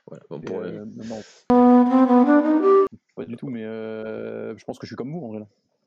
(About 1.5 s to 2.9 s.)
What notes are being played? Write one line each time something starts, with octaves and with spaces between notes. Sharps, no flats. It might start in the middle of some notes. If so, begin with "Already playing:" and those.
Already playing: B3
B3
C4
B3
D4
D#4
G4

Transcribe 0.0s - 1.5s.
non,